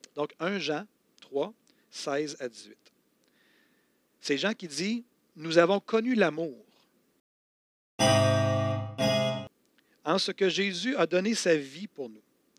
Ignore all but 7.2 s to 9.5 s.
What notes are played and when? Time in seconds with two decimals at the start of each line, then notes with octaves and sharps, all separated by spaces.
7.99 G#2 C3 D#4 G4 G#5 B5
8.99 C3 G#3 G#5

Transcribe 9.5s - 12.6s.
en ce que Jésus a donné sa vie pour nous.